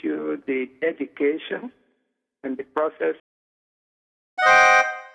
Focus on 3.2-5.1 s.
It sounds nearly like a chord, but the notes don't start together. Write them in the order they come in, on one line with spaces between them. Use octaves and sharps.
F#5 D#5 C5 G5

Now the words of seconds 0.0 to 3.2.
you the dedication and the process